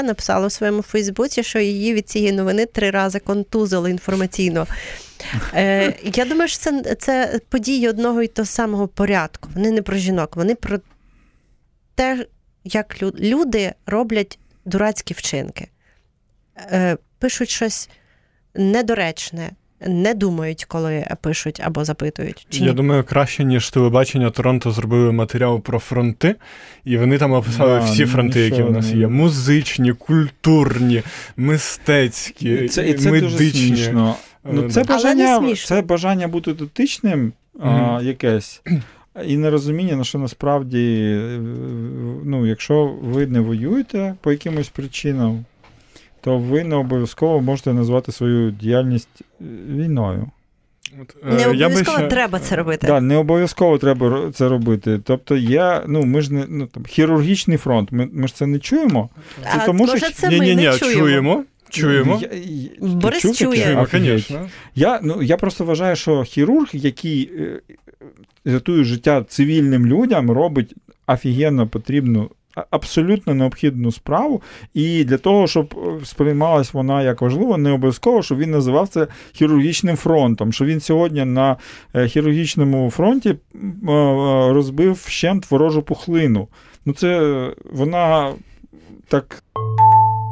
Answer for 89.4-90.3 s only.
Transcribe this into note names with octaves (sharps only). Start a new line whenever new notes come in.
A2
A5
A5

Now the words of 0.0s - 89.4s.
написала у своєму Фейсбуці, що її від цієї новини три рази контузили інформаційно. Е, я думаю, що це, це події одного і того самого порядку. Вони не про жінок, вони про те, як лю- люди роблять дурацькі вчинки. Е, пишуть щось недоречне, не думають, коли пишуть або запитують. Чи Я ні? думаю, краще, ніж телебачення Торонто зробили матеріал про фронти, і вони там описали Да, всі ну, фронти, які в нас є: музичні, культурні, мистецькі, Це, і це дуже медичні. смішно. Ну, Е, це, да. Не бажання, це бажання бути дотичним а, якесь. І нерозуміння, на що насправді, е, ну, якщо ви не воюєте по якимось причинам, то ви не обов'язково можете назвати свою діяльність е, війною. От, е, Не обов'язково ще- треба це робити. Так, не обов'язково треба це робити. Тобто, я, ну, ми ж не ну, там, хірургічний фронт, ми, ми ж це не чуємо. А тому, що- може, це ми Ні-ні-ні, чуємо. чуємо. Чуємо. Я, я, Борис чув чує. Чуємо, звісно. Я, ну, я просто вважаю, що хірург, який е, рятує життя цивільним людям, робить офігенно потрібну. Абсолютно необхідну справу, і для того, щоб е, сприймалась вона як важлива, не обов'язково, щоб він називав це хірургічним фронтом. Що він сьогодні на е, хірургічному фронті розбив вщент ворожу пухлину. Ну, це вона так